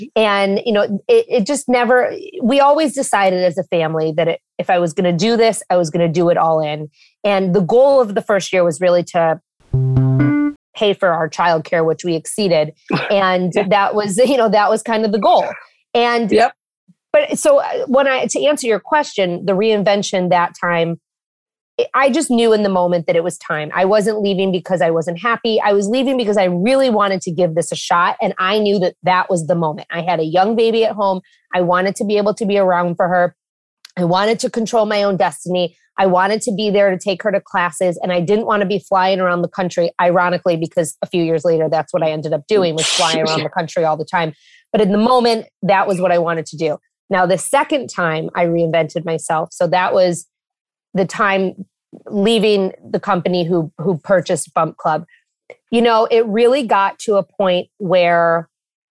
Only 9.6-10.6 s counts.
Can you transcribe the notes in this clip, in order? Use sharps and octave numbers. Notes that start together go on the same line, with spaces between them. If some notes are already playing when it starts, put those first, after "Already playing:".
C3
C3
D4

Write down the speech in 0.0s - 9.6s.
And, you know, it, it just never, we always decided as a family that it, if I was going to do this, I was going to do it all in. And the goal of the first year was really to